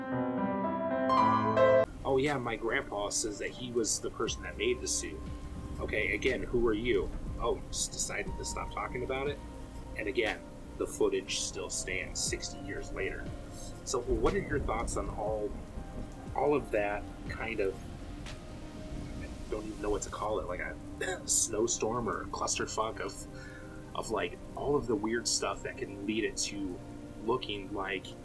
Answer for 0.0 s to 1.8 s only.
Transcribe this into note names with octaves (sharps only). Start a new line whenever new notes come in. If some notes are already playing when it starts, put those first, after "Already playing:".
Already playing: C4
B2
G3
E4
C4
C6
A2 B5 D6
A3
C5 E5